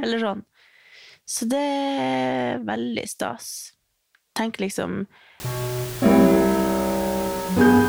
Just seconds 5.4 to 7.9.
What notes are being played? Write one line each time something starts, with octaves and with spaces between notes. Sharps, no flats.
B2
C2 C4 E4 C#5
F#3
G2 B3 G#4 G6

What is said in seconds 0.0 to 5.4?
Eller sånn. Så det er veldig stas. Tenk liksom